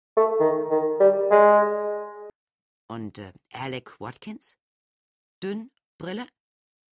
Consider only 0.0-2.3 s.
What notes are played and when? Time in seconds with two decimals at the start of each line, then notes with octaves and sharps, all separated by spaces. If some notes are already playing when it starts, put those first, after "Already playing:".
0.17 A3
0.40 D#3
0.70 D#3
1.00 G3
1.31 G#3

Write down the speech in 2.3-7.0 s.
Und äh, Alec Watkins? Dünn, Brille?